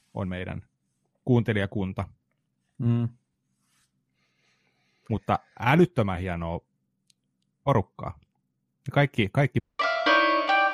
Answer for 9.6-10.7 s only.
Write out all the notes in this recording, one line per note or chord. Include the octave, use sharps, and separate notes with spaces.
D5 E5 F5
D#4 E4 C#5 D5
D5 G5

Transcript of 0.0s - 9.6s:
on meidän kuuntelijakunta. Mm. Mutta älyttömän hienoa porukkaa. Ja kaikki, kaikki